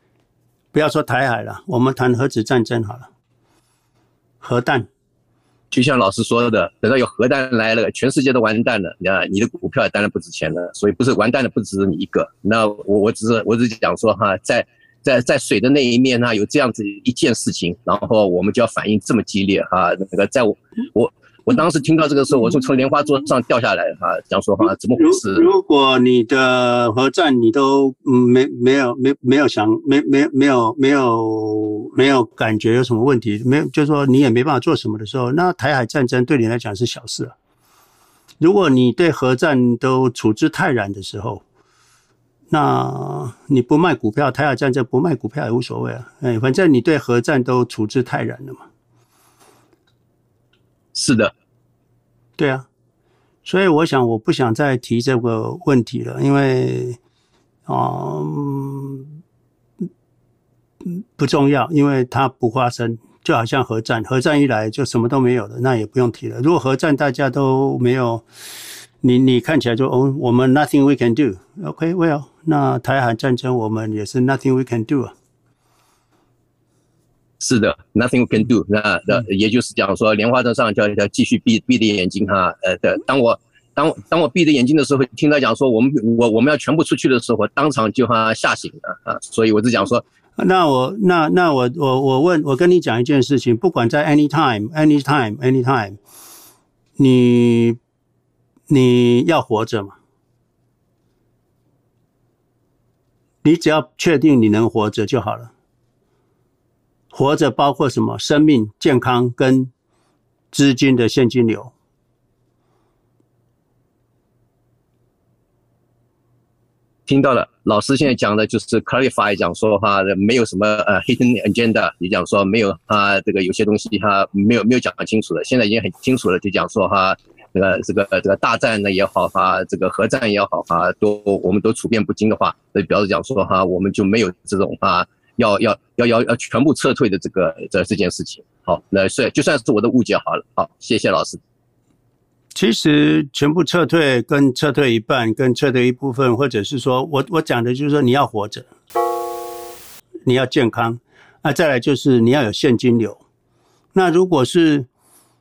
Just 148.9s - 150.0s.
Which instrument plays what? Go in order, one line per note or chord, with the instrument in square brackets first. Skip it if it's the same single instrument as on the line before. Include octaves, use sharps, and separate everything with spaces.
[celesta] F4 A#4 B4 F5 G#5 C#6